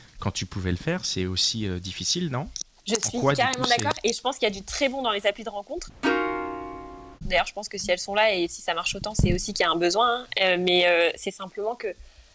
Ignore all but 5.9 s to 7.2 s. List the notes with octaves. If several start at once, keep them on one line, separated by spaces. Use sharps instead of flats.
C#4 D#4 F4 F#4 A#4